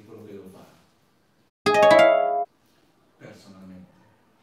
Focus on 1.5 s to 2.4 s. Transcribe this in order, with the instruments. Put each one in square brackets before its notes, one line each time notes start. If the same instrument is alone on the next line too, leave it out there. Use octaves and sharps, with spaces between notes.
[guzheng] G#4
D#5
C#5
E4
F5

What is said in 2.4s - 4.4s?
personalmente.